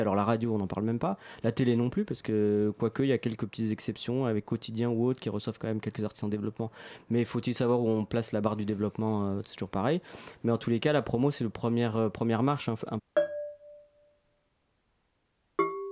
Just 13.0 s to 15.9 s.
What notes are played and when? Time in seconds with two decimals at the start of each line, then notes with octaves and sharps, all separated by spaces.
13.17 D5
15.59 G4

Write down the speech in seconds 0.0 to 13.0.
Alors la radio, on n'en parle même pas, la télé non plus, parce que quoique il y a quelques petites exceptions avec quotidien ou autres qui reçoivent quand même quelques artistes en développement. Mais faut-il savoir où on place la barre du développement, euh, c'est toujours pareil. Mais en tous les cas, la promo c'est le première euh, première marche hein, un